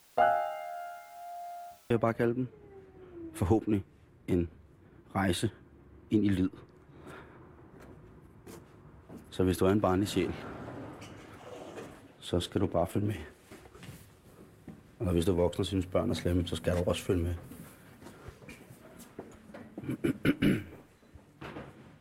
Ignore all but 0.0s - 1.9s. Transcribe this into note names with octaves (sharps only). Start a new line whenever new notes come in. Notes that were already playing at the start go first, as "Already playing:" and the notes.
D#5 F5 G5 G#5 E6 F#6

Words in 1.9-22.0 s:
jeg bare kalde dem. Forhåbentlig en rejse ind i lyd. Så hvis du er en barnlig sjæl, så skal du bare følge med. Og hvis du er voksen og synes børn er slemme, så skal du også følge med.